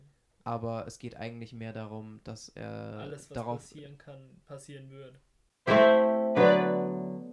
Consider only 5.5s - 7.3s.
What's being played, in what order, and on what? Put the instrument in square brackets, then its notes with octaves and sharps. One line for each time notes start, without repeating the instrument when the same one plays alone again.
[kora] A3 C4 E4 G4 [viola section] C5 E5
[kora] D3 F#3 B3 [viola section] B4 D5